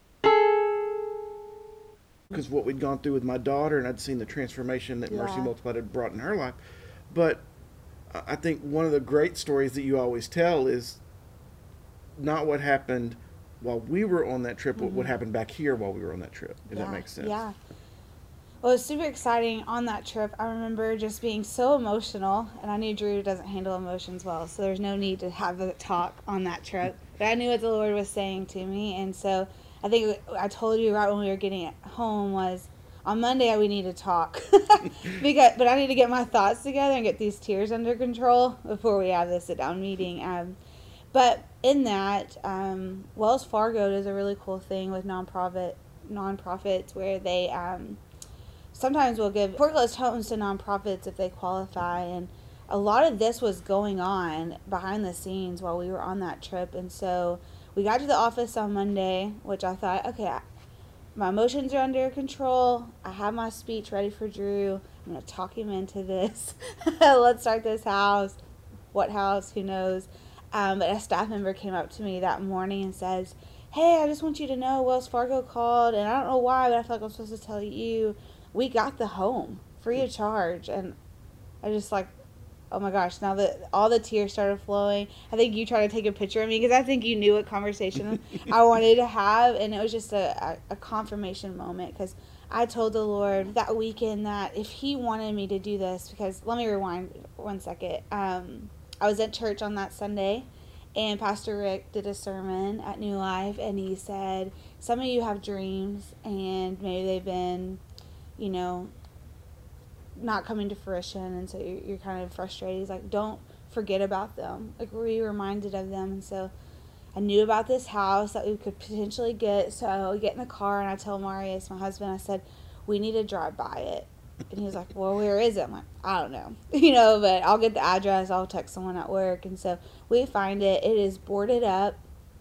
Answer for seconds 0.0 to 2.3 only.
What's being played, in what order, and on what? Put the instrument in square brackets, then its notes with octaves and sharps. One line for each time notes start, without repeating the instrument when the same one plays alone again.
[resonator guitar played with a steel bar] G#4 A4